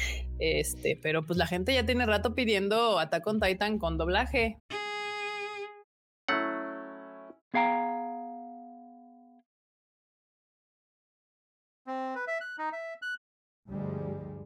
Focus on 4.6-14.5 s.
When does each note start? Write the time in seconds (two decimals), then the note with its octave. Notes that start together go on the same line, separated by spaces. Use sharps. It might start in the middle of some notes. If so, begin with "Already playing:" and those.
4.70 G#4
6.28 F#3 A3 C#4 E4 F#5
7.54 B3 G#4 F5 G5 A#5
11.87 C4
12.15 B4
12.27 E5
12.41 F#6
12.58 D#4
12.73 E5
13.02 F#6
13.68 D2 G2 F3 G3 G#3